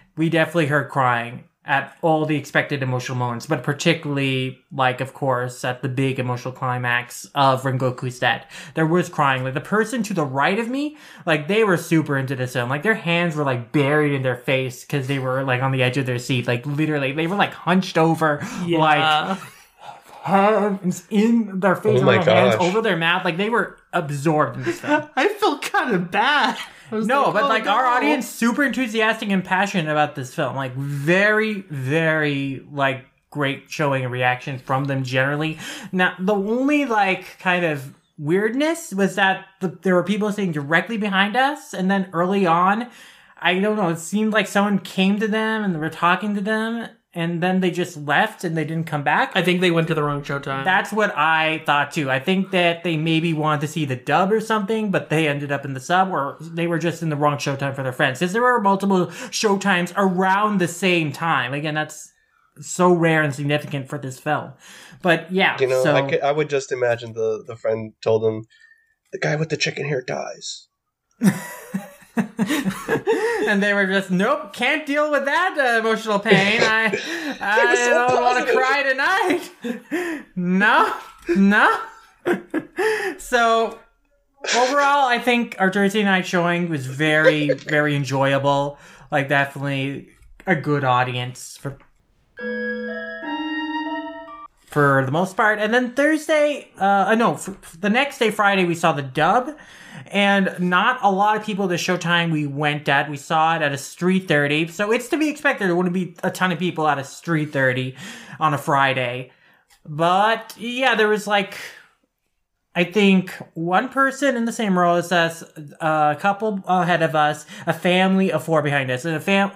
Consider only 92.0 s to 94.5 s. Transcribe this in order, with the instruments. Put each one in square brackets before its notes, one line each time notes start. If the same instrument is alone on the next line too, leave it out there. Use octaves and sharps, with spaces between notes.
[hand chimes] A3 B4 G6 [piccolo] G#6
[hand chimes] E5
[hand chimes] D4 D#4 [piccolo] A#5
[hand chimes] E5
D6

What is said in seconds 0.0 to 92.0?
we definitely heard crying at all the expected emotional moments, but particularly, like, of course, at the big emotional climax of Rengoku's death. There was crying. Like, the person to the right of me, like, they were super into this film. Like, their hands were, like, buried in their face because they were, like, on the edge of their seat. Like, literally, they were, like, hunched over, like, hands in their face, Oh my or hands over their mouth. Like, they were absorbed in this film. I feel kind of bad. No, but oh, like our audience super enthusiastic and passionate about this film. Like very, very like great showing and reaction from them generally. Now the only like kind of weirdness was that the, there were people sitting directly behind us, and then early on, I don't know, it seemed like someone came to them and they were talking to them, and then they just left and they didn't come back. I think they went to the wrong showtime. That's what I thought too. I think that they maybe wanted to see the dub or something, but they ended up in the sub, or they were just in the wrong showtime for their friends. Because there were multiple showtimes around the same time. Again, that's so rare and significant for this film. But yeah, You know, so I, could, I would just imagine the, the friend told him, the guy with the chicken hair dies. and they were just nope, can't deal with that uh, emotional pain. I I so don't want to cry tonight. no, no. so overall, I think our Thursday night showing was very, very enjoyable. Like definitely a good audience for